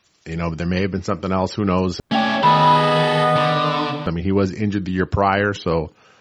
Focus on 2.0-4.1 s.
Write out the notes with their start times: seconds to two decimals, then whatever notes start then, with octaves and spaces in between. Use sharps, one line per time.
2.12 A3 C#4 D4 E5 G5
2.43 D#3 B3 G#4 A4 D#5 B5
3.36 D3